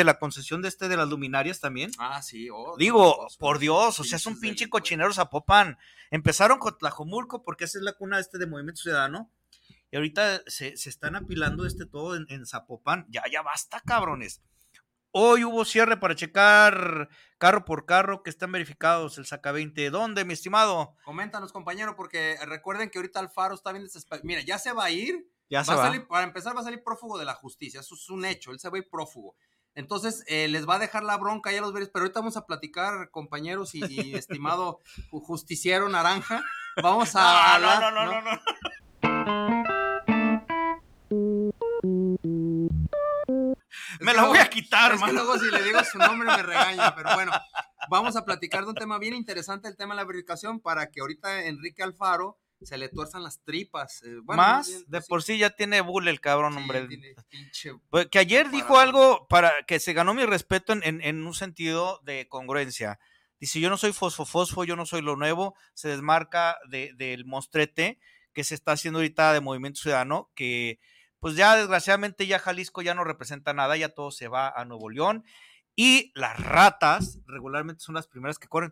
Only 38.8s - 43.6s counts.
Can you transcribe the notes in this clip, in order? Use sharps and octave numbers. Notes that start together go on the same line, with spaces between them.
D#3 A#3 A4 C5
G#3 C6
A#3 A#4
G4 E5
A3 A#3 D4 E5 A5
E4
G#3
A#4
F#3
E3
D#2
D5
C4